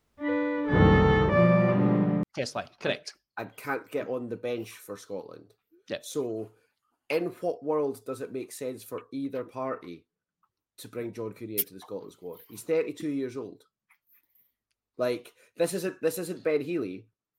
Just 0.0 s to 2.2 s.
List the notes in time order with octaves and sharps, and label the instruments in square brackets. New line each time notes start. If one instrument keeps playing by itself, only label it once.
[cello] D4 B4
[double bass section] F#1 C2 D#3 [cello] A4
[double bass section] B2 F3 G3 [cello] D5
[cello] D3 G#3